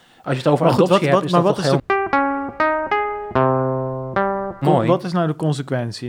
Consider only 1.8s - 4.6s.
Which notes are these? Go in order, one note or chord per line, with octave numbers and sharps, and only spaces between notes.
G4
C#4
D#4
G#4
C3
G3